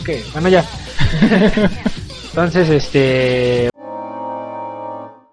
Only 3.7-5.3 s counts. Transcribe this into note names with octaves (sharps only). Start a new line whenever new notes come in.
A2 C4 C#4 D#4 D5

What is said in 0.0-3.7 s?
que. Bueno, ya. Entonces, este.